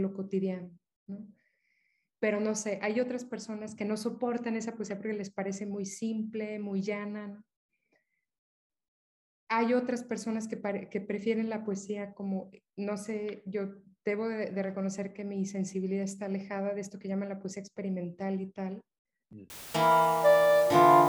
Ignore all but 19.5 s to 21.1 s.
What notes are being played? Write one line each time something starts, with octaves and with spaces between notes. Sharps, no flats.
E3 A#3
D5
D3 E3 B3 F4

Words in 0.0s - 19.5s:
lo cotidiano. ¿no? Pero no sé, hay otras personas que no soportan esa poesía porque les parece muy simple, muy llana. ¿no? Hay otras personas que, que, prefieren la poesía como, no sé, yo debo de, reconocer que mi sensibilidad está alejada de esto que llaman la poesía experimental y tal.